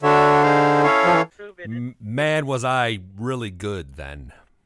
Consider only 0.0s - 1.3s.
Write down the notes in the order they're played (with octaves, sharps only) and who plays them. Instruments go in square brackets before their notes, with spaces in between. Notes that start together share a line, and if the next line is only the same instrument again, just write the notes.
[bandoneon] D3 [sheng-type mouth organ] D4 F#4 A4 C#5 E5
[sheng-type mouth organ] D#4 G#4 C5 F5
C#4 E4 A4 C#5 F5
[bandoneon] F3
E3